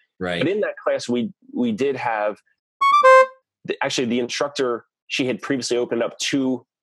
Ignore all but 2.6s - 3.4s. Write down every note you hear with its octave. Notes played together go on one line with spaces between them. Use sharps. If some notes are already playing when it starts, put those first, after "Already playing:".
C#6
D6
C5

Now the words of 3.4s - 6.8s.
the, actually the instructor. She had previously opened up two